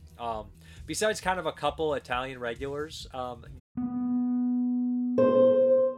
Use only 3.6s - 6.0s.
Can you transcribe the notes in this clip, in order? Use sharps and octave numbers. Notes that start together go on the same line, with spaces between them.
B3
C5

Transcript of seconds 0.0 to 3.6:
Um, besides kind of a couple Italian regulars, um,